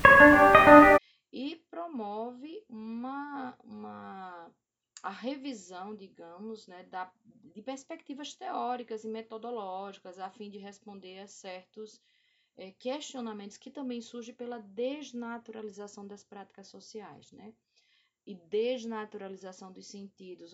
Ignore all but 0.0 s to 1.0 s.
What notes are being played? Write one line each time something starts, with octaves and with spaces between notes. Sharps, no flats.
C#5
D4
G4
D#5
D4
G4